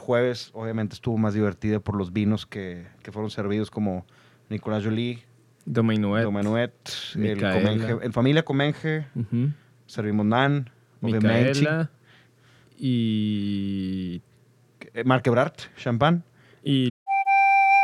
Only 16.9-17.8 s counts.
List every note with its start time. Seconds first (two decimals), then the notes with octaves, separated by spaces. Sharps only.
17.08 G5
17.26 G5